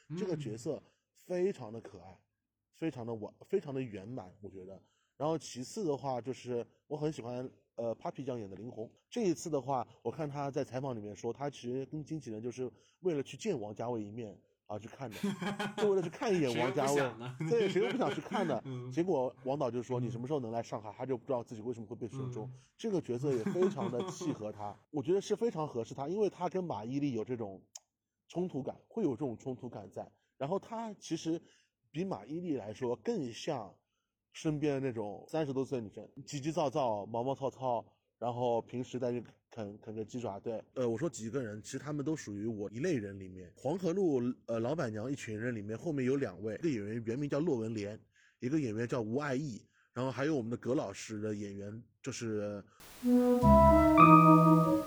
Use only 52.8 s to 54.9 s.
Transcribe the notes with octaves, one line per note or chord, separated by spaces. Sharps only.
B3
C#2 E5 B5
D#4
E3 D6 D#6
C#5